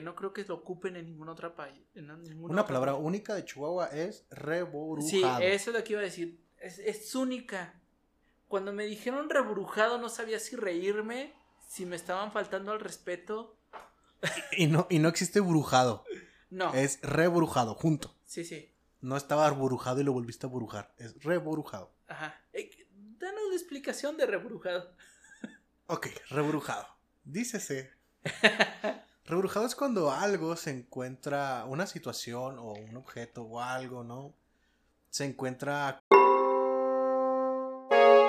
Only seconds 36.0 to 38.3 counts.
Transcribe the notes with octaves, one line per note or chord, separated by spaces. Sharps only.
C4 G4 B5
A#3 G#4 C#5